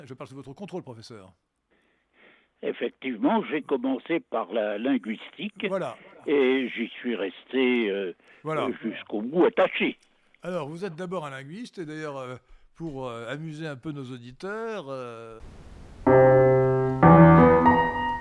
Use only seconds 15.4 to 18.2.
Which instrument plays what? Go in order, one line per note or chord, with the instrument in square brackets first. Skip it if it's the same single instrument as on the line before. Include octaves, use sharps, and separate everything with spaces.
[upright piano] C3
E2
B3
A#5